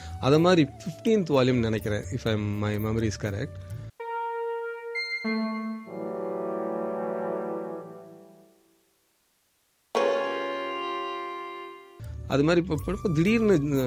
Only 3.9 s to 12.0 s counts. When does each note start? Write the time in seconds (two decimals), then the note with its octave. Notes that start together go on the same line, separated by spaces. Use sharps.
4.00 A#4
4.95 C7
5.24 A3
5.86 A2 E3 F#3 G3 A3
9.95 C#3 F#3 C#4 F4 G4 A#4 B4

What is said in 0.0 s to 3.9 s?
அது மாதிரி ஃபிஃப்டீன்த் வால்யூம் நினைக்கிறேன் if I my memory is correct